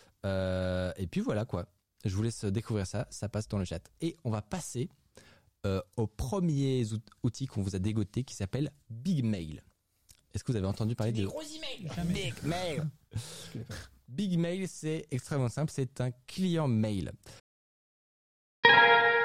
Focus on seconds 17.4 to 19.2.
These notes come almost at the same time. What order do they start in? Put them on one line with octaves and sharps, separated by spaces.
A#4 G#5 F5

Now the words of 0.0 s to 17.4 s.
Euh, et puis voilà quoi. Je vous laisse découvrir ça, ça passe dans le chat. Et on va passer euh, au premier out- outil qu'on vous a dégoté qui s'appelle Big Mail. Est-ce que vous avez entendu parler de Big Mail Big Mail, c'est extrêmement simple, c'est un client mail.